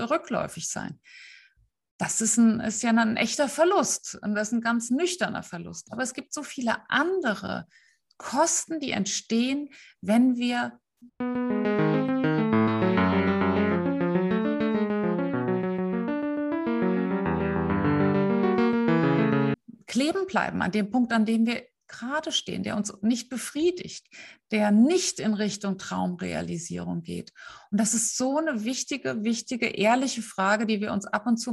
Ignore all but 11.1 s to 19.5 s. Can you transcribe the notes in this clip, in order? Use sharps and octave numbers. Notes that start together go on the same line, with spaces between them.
B3
B3
G#3
G#3
D#3
C4
C4
D#3
A3
A2
A3
F#3
F#2
G3
G3
F#2
G#3
F3
C#4
F3
F#3
A3
D4
A3
G#3
G#3
F3
C#4
B2
F#3
F#3
F#3
A#3
D4
D4
D4
E4
A#3
F#3
C#4
G3
E2
G3
E2
G2
D3
G3
G3
A#3
F#4
A#3
A#3
E3
C#3
A3
C#3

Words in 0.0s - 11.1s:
rückläufig sein. Das ist, ein, ist ja ein echter Verlust und das ist ein ganz nüchterner Verlust. Aber es gibt so viele andere Kosten, die entstehen, wenn wir